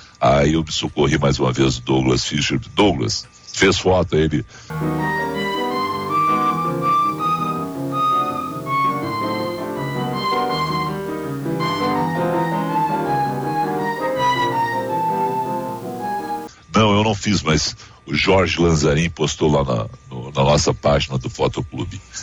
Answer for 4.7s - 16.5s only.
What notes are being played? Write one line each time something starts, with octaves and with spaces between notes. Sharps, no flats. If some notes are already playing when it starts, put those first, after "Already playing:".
Already playing: D#2
D#3 F#3 B3 D#4
G3 A#5
A#3 C#4
G3 B5
B3 D#4
G2 C6
D3 G3
D#3 D6
G#3 B3 D#4 F#4
E2
C#3 F3 A#3
G#2 D6
D#3 G3
E2 D#6
B2 G3 A#3 D#4
F#2
C#3 F3
C3 D#6
F3 A3 D4 F#4
F2
C3 D#3
C#3 C#6
F#3 A#3 D4 F#4
A2 C6
F#3 A3 C4 D#4
F3
A3 D4 G4
C#2 B5
B2 F#3 A#3
G3 C6
B3 D4 F#4 A#4
D#2 C6
D#3 F#3
G3
A#3 D#4
C#3
E3 G3
G2 C6
D3 G3 B3
E2 A#5
B2 G#3 C4 F4
E3 A#5
G#3 C#4
D#3 A5
G3 A#3 C#4 F4
C#2 G#5
B2 G3
D#3 G#5
G3 A#3 D4 F#4
G3 A#5
C4 D#4 G#4 C5
C2 B5
A#2 F3 A#3 D4
A#2 A#5
G3 C4 E4
E3 A5
G3 B3 E4 G4
C3
F3 G#3 C4
A#2
F#3 B3 E4
G3 G#5
A#3 D#4 G4